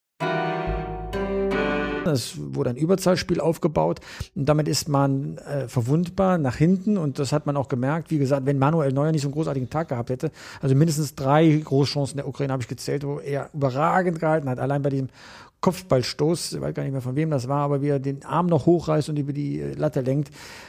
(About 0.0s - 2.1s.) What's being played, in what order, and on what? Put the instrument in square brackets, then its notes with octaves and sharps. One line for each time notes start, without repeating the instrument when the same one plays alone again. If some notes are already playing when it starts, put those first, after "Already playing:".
[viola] D#3 G3 [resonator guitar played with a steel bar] E3 F4 F#4
[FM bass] G#1
[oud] G3 [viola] C4
[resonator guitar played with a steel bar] B2 F3 C4 [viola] D3 F#4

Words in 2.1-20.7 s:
Es wurde ein Überzahlspiel aufgebaut und damit ist man äh, verwundbar nach hinten und das hat man auch gemerkt. Wie gesagt, wenn Manuel Neuer nicht so einen großartigen Tag gehabt hätte, also mindestens drei Großchancen der Ukraine habe ich gezählt, wo er überragend gehalten hat. Allein bei diesem Kopfballstoß, ich weiß gar nicht mehr von wem das war, aber wie er den Arm noch hochreißt und über die äh, Latte lenkt.